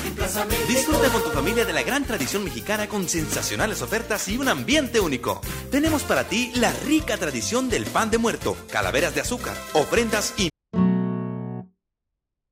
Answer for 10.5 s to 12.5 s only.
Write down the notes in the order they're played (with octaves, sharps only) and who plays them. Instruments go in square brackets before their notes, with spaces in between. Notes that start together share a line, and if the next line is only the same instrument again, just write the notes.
[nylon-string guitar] B2 F#3 A3